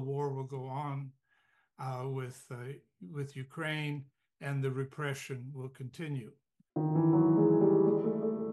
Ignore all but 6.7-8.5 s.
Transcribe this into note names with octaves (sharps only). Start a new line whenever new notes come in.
D#3
E3
F#3
G#3
G3
G#3
A3
A3